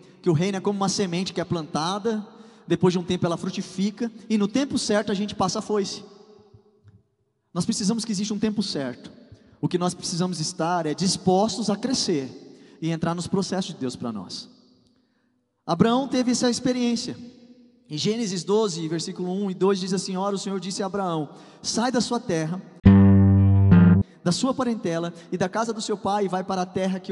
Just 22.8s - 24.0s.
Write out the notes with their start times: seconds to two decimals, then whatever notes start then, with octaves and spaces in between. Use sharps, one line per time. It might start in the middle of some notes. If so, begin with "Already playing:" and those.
22.86 G2 G3
23.71 F3